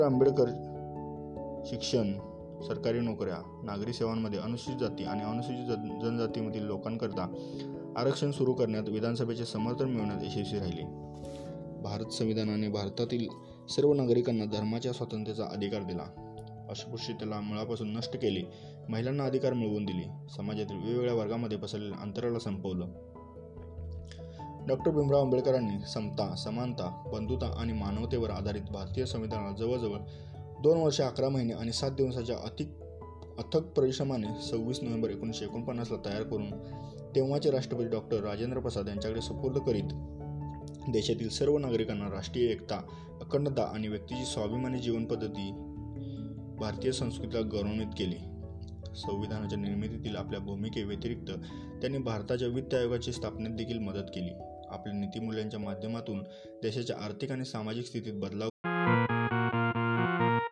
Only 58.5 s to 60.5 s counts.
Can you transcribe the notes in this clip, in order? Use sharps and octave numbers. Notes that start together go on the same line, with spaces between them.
F3 G#4
A#2 B4
A#2 G#4
A#2 F#4
A#2 F4
A#2 F4
F3 F#4
A#2 A#4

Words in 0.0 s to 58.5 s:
आंबेडकर शिक्षण सरकारी नोकऱ्या नागरी सेवांमध्ये अनुसूचित जाती आणि अनुसूचित जनजातीमधील लोकांकरता आरक्षण सुरू करण्यात विधानसभेचे समर्थन मिळवण्यात यशस्वी राहिले. भारत संविधानाने भारतातील सर्व नागरिकांना धर्माच्या स्वातंत्र्याचा अधिकार दिला. अस्पृश्यतेला मुळापासून नष्ट केले. महिलांना अधिकार मिळवून दिली. समाजातील वेगवेगळ्या वर्गामध्ये पसरलेल्या अंतराला संपवलं. डॉक्टर भीमराव आंबेडकरांनी समता समानता बंधुता आणि मानवतेवर आधारित भारतीय संविधानाला जवळजवळ दोन वर्ष अकरा महिने आणि सात दिवसाच्या अतिक अथक परिश्रमाने सव्वीस नोव्हेंबर एकोणीसशे एकोणपन्नासला तयार करून तेव्हाचे राष्ट्रपती डॉक्टर राजेंद्र प्रसाद यांच्याकडे सुपूर्द करीत देशातील सर्व नागरिकांना राष्ट्रीय एकता अखंडता आणि व्यक्तीची स्वाभिमानी जीवनपद्धती भारतीय संस्कृतीला गौरवान्वित केली. संविधानाच्या निर्मितीतील आपल्या भूमिकेव्यतिरिक्त त्यांनी भारताच्या वित्त आयोगाची स्थापनेत देखील मदत केली. आपल्या नीतीमूल्यांच्या माध्यमातून देशाच्या आर्थिक आणि सामाजिक स्थितीत बदलाव